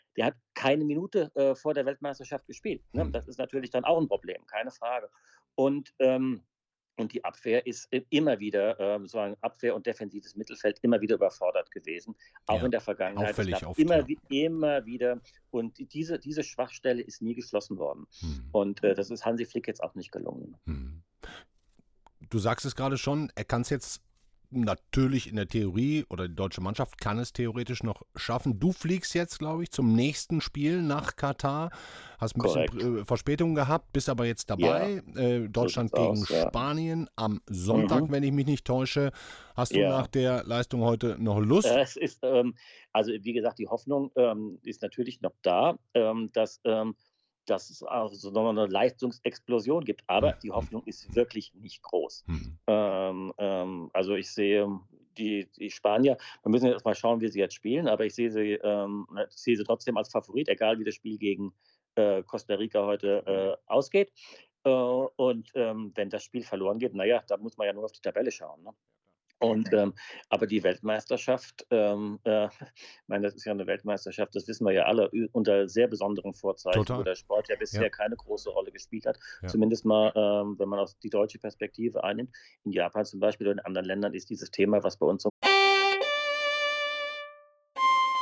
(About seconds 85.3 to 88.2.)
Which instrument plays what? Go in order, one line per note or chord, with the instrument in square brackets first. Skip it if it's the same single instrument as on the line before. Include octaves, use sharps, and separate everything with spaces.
[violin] G4
D5
C6